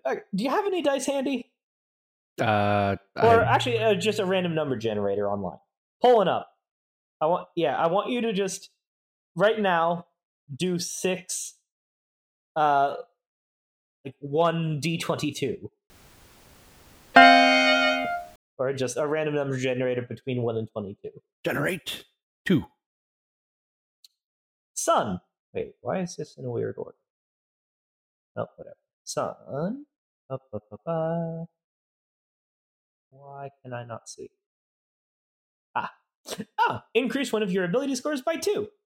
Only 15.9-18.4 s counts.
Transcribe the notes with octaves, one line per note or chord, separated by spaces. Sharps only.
C4 D#5 F5 F#5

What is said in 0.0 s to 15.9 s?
Uh, do you have any dice handy? Uh, or I, actually uh, just a random number generator online pulling up i want yeah i want you to just right now do six uh like 1d22